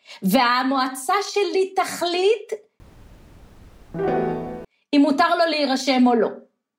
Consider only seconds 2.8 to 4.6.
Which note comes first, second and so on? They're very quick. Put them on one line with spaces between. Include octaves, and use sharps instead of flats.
E3 G4 F#4 B3 A3